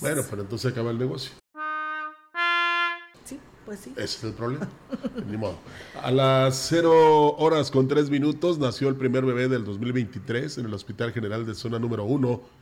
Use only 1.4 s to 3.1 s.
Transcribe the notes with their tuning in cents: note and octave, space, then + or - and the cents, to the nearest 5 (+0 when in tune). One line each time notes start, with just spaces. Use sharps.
D#4 -15
F4 -20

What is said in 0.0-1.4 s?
Bueno, pero entonces acaba el negocio.